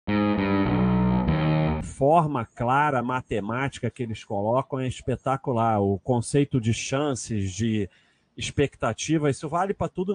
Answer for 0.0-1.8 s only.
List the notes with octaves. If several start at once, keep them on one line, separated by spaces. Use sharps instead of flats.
G#2
G2
B1
D#2